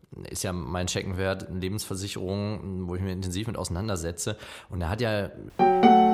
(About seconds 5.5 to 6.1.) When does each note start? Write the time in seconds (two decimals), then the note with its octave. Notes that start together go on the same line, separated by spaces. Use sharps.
5.59 F#3 G5
5.83 A3 F#5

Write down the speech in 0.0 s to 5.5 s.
ist ja mein Checkenwert Lebensversicherung, wo ich mich intensiv mit auseinandersetze. Und da hat ja,